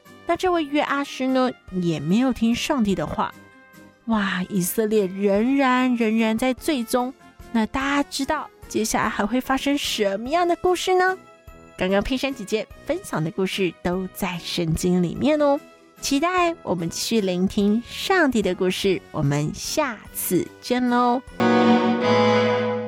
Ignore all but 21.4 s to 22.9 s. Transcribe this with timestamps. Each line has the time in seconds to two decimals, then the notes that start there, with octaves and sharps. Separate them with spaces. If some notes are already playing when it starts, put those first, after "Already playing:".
Already playing: A#2 F#3 B3 D#4
22.00 A2 E3 G#3 B3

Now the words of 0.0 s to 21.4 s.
那这位约阿施呢，也没有听上帝的话。哇，以色列仍然仍然在最终。那大家知道接下来还会发生什么样的故事呢？刚刚佩珊姐姐分享的故事都在圣经里面哦。期待我们继续聆听上帝的故事。我们下次见喽，